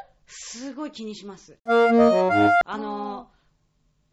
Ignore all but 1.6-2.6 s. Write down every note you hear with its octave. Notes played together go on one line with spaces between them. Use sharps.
A#3 F5
A#3
D#5
F#3
G#2 F5